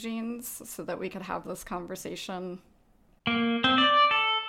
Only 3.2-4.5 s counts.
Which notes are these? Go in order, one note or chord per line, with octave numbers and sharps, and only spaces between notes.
A#3
C4
D5
A4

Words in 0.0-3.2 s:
jeans so that we could have this conversation